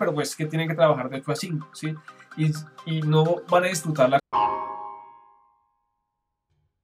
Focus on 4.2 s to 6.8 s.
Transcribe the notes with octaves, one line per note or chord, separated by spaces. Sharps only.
G#5 A#5 C6 C#6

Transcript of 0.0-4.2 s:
pero pues que tienen que trabajar de 8 a 5, ¿sí? Y, y, no van a disfrutar la